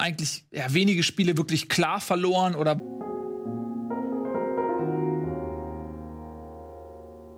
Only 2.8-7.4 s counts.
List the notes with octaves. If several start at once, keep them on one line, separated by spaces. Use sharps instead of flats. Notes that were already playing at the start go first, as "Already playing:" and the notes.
Already playing: A#2 C4 F#4
F#3 G#4
A#2
C4 A#4
G#4
C5
F#3 A#4
A#4
F4
D#3 F#4
D#2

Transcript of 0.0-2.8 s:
eigentlich ja, wenige Spiele wirklich klar verloren oder